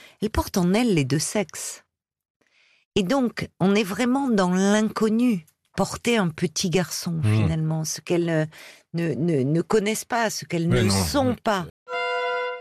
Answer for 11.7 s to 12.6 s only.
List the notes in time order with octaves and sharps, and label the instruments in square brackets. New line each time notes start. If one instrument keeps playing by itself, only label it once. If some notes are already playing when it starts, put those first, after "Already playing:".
[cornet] B4 [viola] F5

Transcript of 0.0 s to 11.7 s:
elles portent en elles les deux sexes. Et donc, on est vraiment dans l'inconnu. Porter un petit garçon, Mmh. finalement, ce qu'elles euh, ne, ne, ne connaissent pas, ce qu'elles ne sont pas.